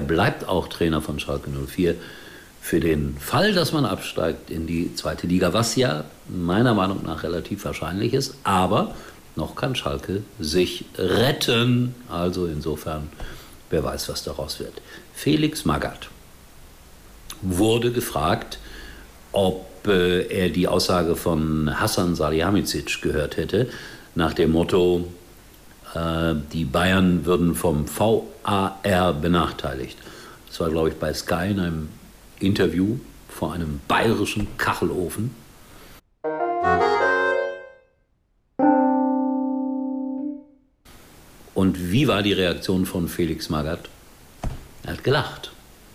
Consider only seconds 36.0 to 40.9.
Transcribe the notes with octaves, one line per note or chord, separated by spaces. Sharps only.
D#3
F4
F2 F#4
G#4 A#4
F#2 C5
C4 D4